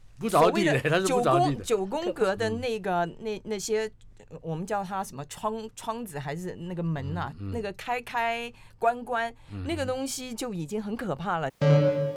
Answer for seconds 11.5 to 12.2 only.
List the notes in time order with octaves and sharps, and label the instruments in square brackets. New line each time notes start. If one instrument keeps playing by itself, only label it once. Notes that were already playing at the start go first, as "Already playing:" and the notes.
[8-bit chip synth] D3 [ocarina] C#5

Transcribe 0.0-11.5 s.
不着地的，九不着地的。宫九宫格的那个那那些，呃我们叫它什么窗窗子还是那个门呐、嗯嗯。那个开开关关、那个东西就已经很可怕了。